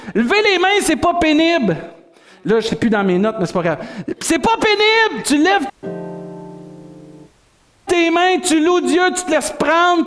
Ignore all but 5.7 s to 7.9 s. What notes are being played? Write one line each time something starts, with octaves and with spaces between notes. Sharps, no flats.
D3 F3 A3 D4 D#4 G4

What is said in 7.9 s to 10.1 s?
tes mains, tu loues Dieu, tu te laisses prendre